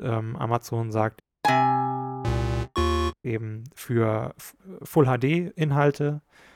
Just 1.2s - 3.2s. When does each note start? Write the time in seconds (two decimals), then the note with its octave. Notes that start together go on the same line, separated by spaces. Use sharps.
1.45 C3 G#5
2.25 C2 A#2
2.76 D#2 F4 C#6